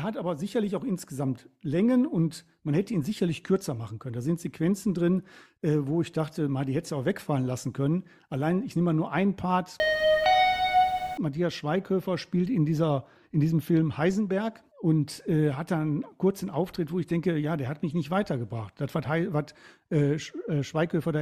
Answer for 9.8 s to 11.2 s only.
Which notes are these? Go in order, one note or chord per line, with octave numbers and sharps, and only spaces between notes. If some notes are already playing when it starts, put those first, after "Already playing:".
Already playing: D#5
F#5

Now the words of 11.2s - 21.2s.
Matthias Schweighöfer spielt in, dieser, in diesem Film Heisenberg und äh, hat dann einen kurzen Auftritt, wo ich denke, ja, der hat mich nicht weitergebracht. Das, was, was äh, äh, Schweighöfer da